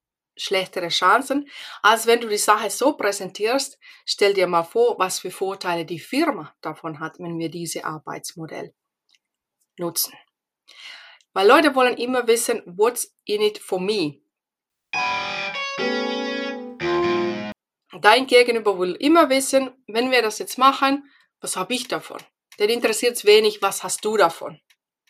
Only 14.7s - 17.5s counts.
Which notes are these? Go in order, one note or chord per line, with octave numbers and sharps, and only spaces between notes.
G3 F#5 G#5 B5
C#5
A3 B3 C#4 G4
D#2 F4
B1 G#2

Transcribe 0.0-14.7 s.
schlechtere Chancen, als wenn du die Sache so präsentierst. Stell dir mal vor, was für Vorteile die Firma davon hat, wenn wir diese Arbeitsmodell nutzen. Weil Leute wollen immer wissen, what's in it for me?